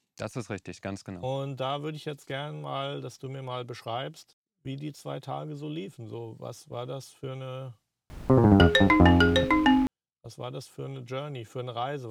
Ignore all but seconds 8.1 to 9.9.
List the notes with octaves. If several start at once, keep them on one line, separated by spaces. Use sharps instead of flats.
C3
A#2
G#2
G2
F2 G#4
C5
G2
D#4
F2
C4
G#4
C5
D#4
C4